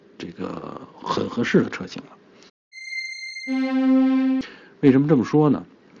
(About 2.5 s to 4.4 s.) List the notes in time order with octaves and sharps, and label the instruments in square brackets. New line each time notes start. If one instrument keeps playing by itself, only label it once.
[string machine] C7
C4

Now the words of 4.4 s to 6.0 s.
为什么这么说呢？